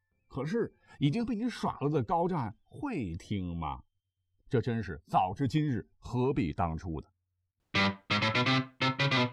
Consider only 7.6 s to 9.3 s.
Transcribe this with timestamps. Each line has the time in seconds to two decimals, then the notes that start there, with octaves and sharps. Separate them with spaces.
7.75 G2
8.11 G#2
8.22 A2
8.35 B2
8.46 C3
8.82 C3
9.00 C#3
9.11 C3
9.17 B2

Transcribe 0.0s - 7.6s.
可是已经被你耍了的高湛会听吗？这真是早知今日何必当初的。